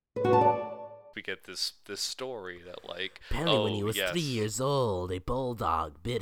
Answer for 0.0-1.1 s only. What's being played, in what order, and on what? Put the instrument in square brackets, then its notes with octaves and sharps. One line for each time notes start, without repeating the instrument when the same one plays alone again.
[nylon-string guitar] B4
F#4
A5
D5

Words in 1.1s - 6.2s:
we get this this story that like, Apparently, oh when he oh, was yes. three years old, a bulldog bit